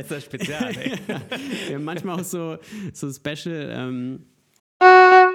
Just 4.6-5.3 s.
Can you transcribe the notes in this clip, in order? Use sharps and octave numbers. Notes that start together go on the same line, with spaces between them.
F#4